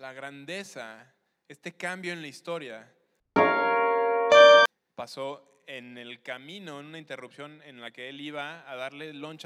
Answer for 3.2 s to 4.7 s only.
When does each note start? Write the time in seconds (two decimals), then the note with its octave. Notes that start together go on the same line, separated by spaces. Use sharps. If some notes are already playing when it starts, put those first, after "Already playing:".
3.36 A#4 C#5 F5
4.32 D5 D6 G6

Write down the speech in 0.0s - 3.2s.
La grandeza, este cambio en la historia,